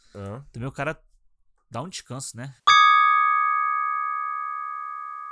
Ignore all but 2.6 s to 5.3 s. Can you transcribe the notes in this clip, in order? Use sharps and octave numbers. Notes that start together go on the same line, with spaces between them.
D6 D#6 G#6 C#7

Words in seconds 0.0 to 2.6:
Ah. Também o cara dá um descanso, né?